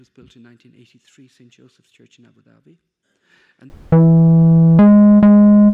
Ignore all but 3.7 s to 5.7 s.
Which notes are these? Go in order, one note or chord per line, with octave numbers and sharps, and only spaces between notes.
E3
G#3
G#3